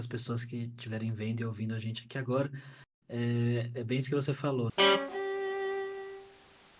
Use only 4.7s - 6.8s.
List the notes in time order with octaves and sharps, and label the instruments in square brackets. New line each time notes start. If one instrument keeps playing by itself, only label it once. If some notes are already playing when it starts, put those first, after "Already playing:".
[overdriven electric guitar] G3 [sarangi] C#4
[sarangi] G4